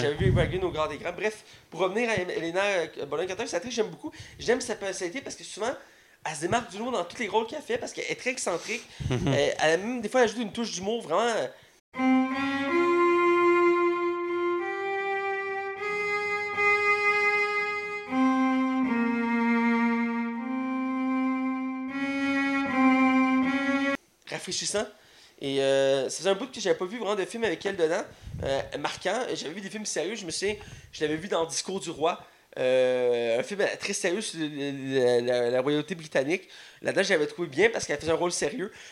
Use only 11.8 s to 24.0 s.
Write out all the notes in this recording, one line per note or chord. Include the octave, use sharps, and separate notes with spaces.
C4
C#4
F4
F4
G4
G#4
G#4
C4
A#3
C4
C#4
C4
C#4